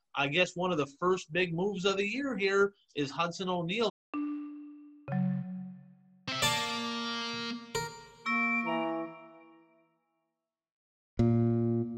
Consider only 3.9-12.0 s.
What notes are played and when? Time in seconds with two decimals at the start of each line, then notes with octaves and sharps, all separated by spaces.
4.14 D4
5.08 C#3 F#3
6.28 C4 E5
6.42 A#3 D5 A5
7.75 A#4
8.26 A#3 C#6 E6 A#6 D7
8.66 E3 A#5
11.19 A#2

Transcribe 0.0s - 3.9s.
I guess one of the first big moves of the year here is Hudson O'Neal